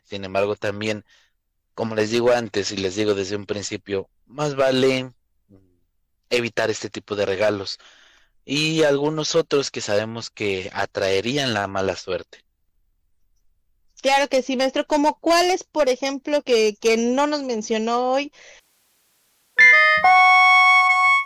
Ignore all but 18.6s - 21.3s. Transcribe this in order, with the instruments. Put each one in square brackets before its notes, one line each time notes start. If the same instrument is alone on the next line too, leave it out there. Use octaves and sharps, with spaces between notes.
[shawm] B4 [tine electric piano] A6 C7
[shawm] D#5
[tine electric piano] F#5 [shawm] C#6
[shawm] C#6